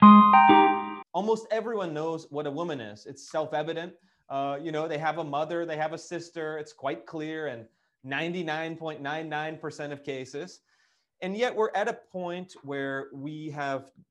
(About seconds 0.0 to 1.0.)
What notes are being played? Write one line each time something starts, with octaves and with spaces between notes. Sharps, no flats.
G#3 C6 D#6
G5 A#5
D#4 G4